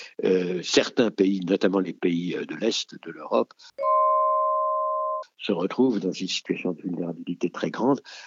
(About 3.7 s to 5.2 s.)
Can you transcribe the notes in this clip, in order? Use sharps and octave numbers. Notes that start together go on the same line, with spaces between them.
C#5 D#5 C6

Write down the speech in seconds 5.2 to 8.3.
se retrouvent dans une situation de vulnérabilité très grande,